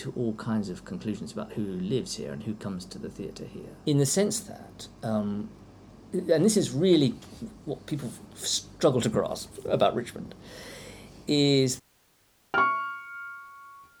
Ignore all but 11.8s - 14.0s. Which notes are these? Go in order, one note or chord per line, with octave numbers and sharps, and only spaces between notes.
C#6 F6